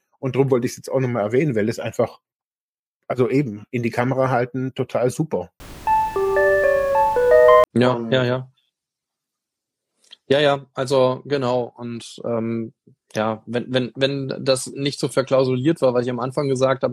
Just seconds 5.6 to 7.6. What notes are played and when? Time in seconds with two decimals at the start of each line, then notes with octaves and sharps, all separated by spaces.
5.87 A5
6.16 G4
6.36 D5
6.64 C#5
6.95 A5
7.16 B4
7.31 D#5
7.48 C6